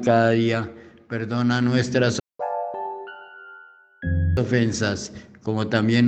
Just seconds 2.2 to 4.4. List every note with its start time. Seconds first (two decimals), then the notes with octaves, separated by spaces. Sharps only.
2.39 B4 D5 F5 F#5 G#5 A5
2.74 G4 A5
3.07 F6 F#6
4.02 F2 D#3 F3 C4 G#6